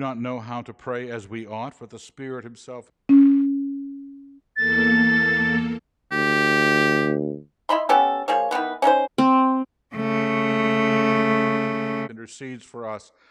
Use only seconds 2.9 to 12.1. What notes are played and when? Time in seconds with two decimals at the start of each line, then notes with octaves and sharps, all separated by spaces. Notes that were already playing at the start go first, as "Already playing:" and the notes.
3.09 C#4
4.57 E2 A#3 A4 A6
6.11 D2 G4
7.69 E4 D#5 B5 C6
7.89 B3 C#4 G4 A4
8.28 F3 A#3 G#4 C#5
8.51 D#3 E3 B3 B4
8.82 C#4 D#4 A#4 C5
9.18 C4
9.95 C#3 A3